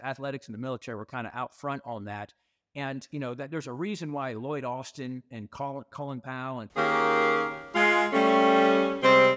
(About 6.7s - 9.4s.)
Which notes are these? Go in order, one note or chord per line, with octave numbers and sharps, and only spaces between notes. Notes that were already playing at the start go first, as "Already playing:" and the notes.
D#3 A#3 C#4 G4 G#4 A#4
G#3 F4
G3 A3 C#4
C3 G3 G#3 C4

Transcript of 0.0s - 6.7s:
Athletics and the military were kind of out front on that. And you know that there's a reason why Lloyd Austin and Colin, Colin Powell and